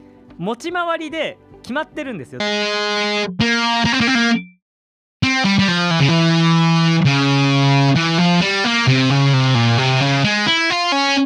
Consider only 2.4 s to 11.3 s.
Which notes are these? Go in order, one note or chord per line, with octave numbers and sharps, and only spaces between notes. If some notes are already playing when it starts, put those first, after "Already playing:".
Already playing: G#3
A#3
A#3
C4
A#3
C4
A#3
C4
G3
G3
F3
E3
C#3
E3
C#3
E3
F3
G3
A#3
C3
C#3
C3
A#2
C3
C#3
G#3
E4
F4
C#4